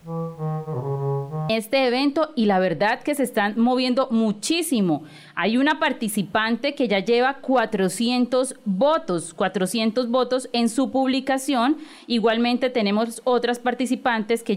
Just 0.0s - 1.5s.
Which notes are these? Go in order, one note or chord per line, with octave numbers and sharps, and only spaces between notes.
E3
D#3
D#3
B2
C#3
C#3
D#3